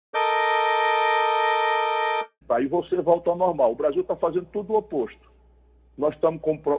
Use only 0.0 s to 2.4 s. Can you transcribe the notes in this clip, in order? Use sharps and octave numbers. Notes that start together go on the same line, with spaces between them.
A4 A#4 D#5 D6 G6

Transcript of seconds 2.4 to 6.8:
Aí você volta ao normal. O Brasil está fazendo tudo o oposto. Nós estamos com